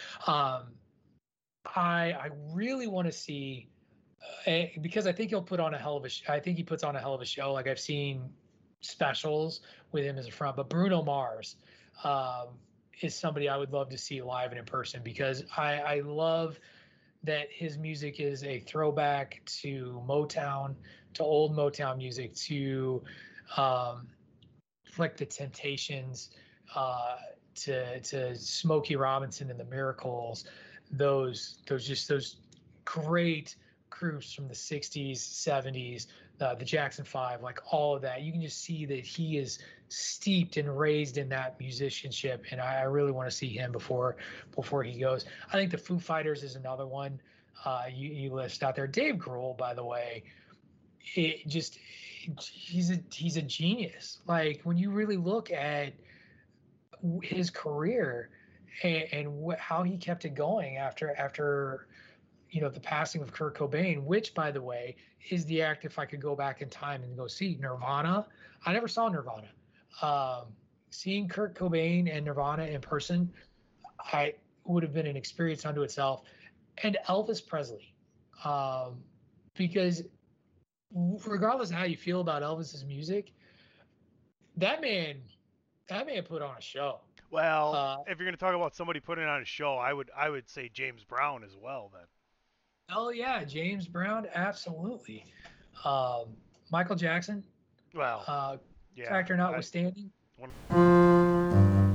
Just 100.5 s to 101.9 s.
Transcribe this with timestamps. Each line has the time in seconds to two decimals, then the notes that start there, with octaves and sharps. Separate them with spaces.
100.72 F3
101.51 G2